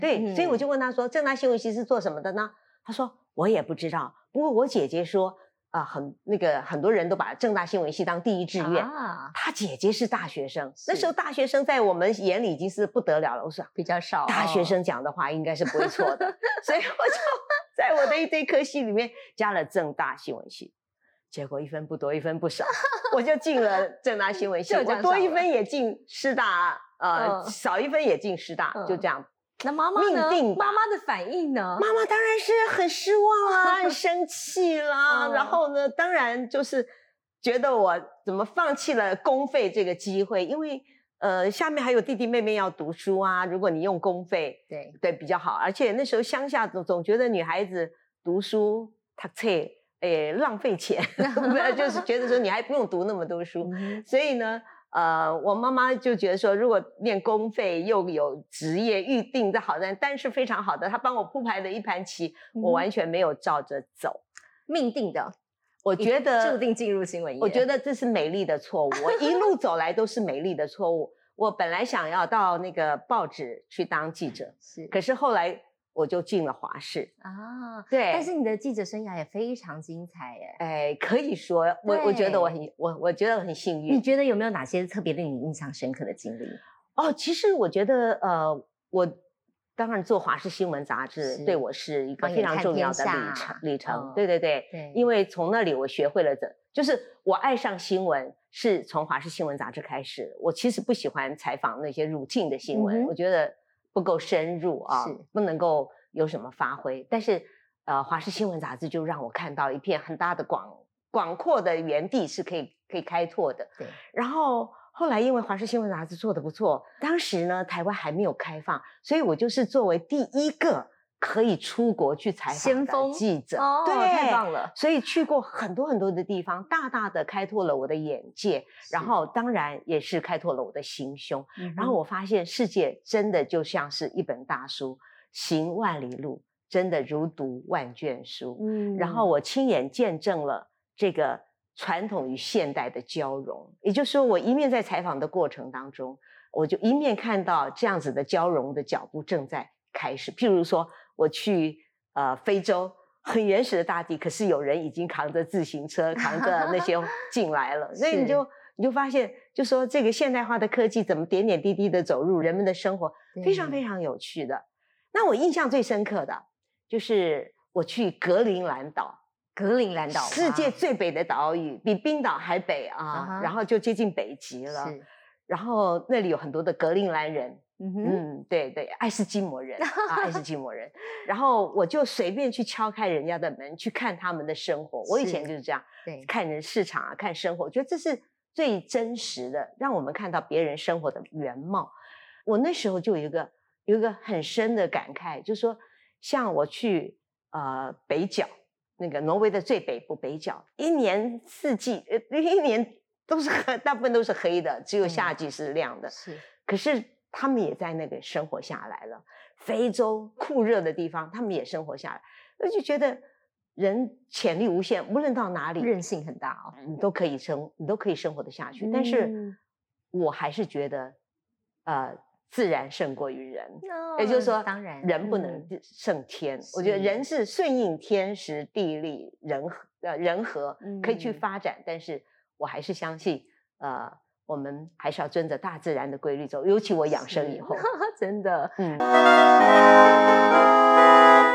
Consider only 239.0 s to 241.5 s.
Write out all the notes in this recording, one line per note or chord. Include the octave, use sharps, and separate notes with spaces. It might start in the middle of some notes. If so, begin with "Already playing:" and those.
Already playing: B3 D#4 F#4
E5
F5
E5
G#3 C4 D#4 D#5
E5
D#5
A4
A4
C4 E4 G#4 A#4
B4